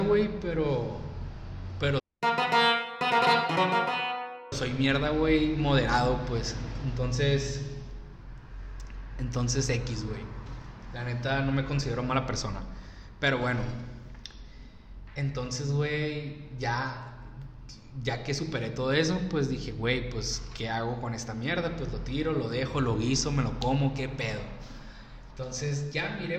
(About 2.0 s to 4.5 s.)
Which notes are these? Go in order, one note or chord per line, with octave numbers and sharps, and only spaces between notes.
A#3
B3
A#3
B3
A#3
B3
A#3
E3
F#3
A#3
B3